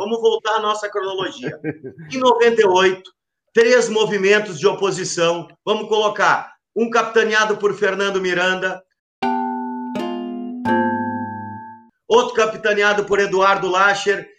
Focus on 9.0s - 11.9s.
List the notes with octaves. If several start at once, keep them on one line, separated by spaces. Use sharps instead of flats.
B3 G4 F5 G5 A5 F#6
G#3 F4
G#2 A#3 C4 F4 A5 G6 G#6